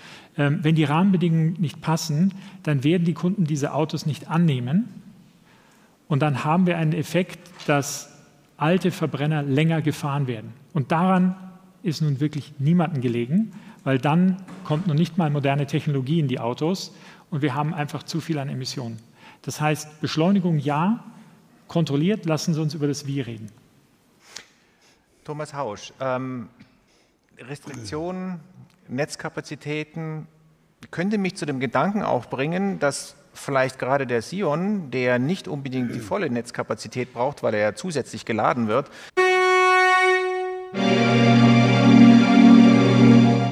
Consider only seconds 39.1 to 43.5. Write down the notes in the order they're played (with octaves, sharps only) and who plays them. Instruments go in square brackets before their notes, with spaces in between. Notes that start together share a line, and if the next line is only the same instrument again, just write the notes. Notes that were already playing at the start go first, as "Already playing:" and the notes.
[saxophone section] F#4
[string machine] B2 G3 A#3 C#4 F5 D6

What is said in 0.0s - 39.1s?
Ähm, wenn die Rahmenbedingungen nicht passen, dann werden die Kunden diese Autos nicht annehmen. Und dann haben wir einen Effekt, dass alte Verbrenner länger gefahren werden. Und daran ist nun wirklich niemandem gelegen, weil dann kommt noch nicht mal moderne Technologie in die Autos und wir haben einfach zu viel an Emissionen. Das heißt, Beschleunigung ja, kontrolliert, lassen Sie uns über das Wie reden. Thomas Hausch, ähm, Restriktionen, Netzkapazitäten, könnte mich zu dem Gedanken auch bringen, dass vielleicht gerade der Sion, der nicht unbedingt die volle Netzkapazität braucht, weil er ja zusätzlich geladen wird,